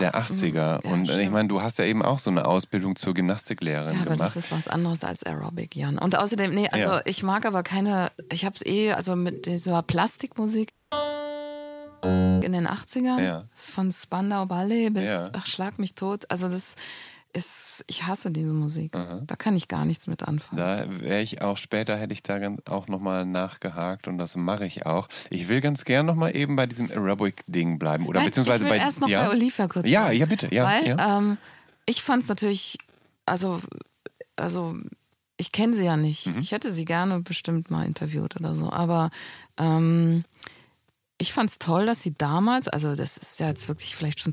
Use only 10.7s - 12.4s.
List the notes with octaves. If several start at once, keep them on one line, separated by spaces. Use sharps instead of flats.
D4
F#2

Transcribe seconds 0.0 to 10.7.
der 80er. Ja, und äh, ich stimmt. meine, du hast ja eben auch so eine Ausbildung zur Gymnastiklehrerin Ja, aber gemacht. das ist was anderes als Aerobic, Jan. Und außerdem, nee, also ich mag aber keine, ich hab's eh, also mit dieser Plastikmusik